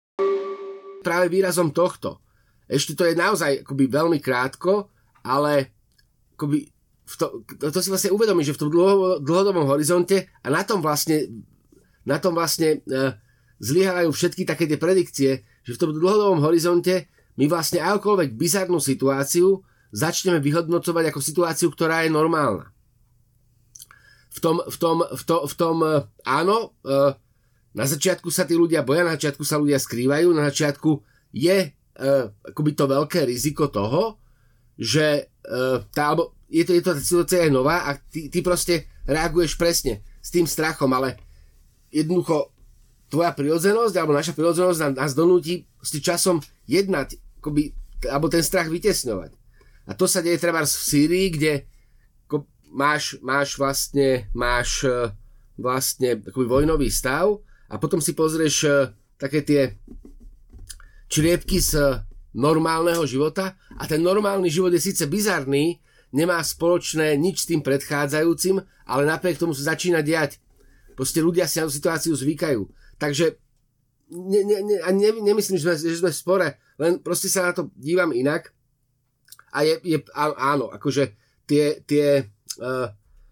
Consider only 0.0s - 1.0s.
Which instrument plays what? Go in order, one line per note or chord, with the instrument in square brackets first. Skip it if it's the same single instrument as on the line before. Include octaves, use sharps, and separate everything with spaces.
[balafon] G4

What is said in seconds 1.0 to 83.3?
práve výrazom tohto. Ešte to je naozaj akoby veľmi krátko, ale akoby v to, to, to si vlastne uvedomí, že v tom dlho, dlhodobom horizonte a na tom vlastne na tom vlastne uh, zlyhávajú všetky také tie predikcie, že v tom dlhodobom horizonte my vlastne akokoľvek bizarnú situáciu začneme vyhodnocovať ako situáciu, ktorá je normálna. V tom, v tom, v to, v tom e, áno, e, na začiatku sa tí ľudia boja, na začiatku sa ľudia skrývajú, na začiatku je e, akoby to veľké riziko toho, že tá, alebo je to, je to tá situácia je nová a ty, ty proste reaguješ presne s tým strachom, ale jednoducho tvoja prirodzenosť alebo naša prirodzenosť nás donúti s časom jednať, akoby, alebo ten strach vytesňovať. A to sa deje treba v Sýrii, kde máš, máš vlastne, máš e, vlastne akoby vojnový stav a potom si pozrieš e, také tie čriepky z normálneho života a ten normálny život je síce bizarný, nemá spoločné nič s tým predchádzajúcim, ale napriek tomu sa začína diať. Proste ľudia si na tú situáciu zvykajú. Takže ne, ne, ne, a ne, nemyslím, že sme, že sme v spore, len proste sa na to dívam inak. A je, je áno, akože tie, tie uh,